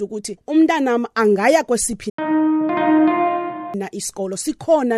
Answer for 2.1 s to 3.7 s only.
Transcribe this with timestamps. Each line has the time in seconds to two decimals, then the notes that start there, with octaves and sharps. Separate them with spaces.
2.18 D#4
2.69 F4
2.77 D#4
3.07 F4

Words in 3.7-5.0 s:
na isikolo sikhona